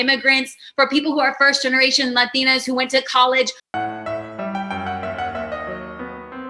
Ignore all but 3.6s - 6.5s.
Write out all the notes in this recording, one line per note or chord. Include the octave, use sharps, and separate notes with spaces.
A2 F#5
A2 E5
G3 E5
G5
F#2 G5
F#5
D#2 E5
F#5
D#2 E5
D#5
F#3
B3
C4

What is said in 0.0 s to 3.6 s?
immigrants, for people who are first generation Latinas who went to college,